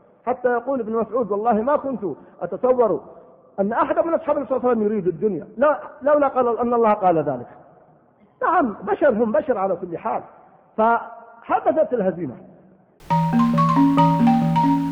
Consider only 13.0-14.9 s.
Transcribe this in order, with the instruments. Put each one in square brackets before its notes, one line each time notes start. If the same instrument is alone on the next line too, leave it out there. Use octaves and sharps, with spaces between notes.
[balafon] E3 A#5
A#3
C6
E3 C#6
C6
C#4
E3 A#5
A#3
G5
E3
A#5
C#4